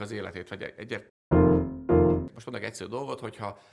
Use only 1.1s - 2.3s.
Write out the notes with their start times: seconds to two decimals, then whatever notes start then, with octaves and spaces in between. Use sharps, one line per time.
1.31 F1 F2 D#3 A#3 F4
1.89 F1 F2 D#3 A#3 F4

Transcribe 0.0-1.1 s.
az életét. Vagy egy,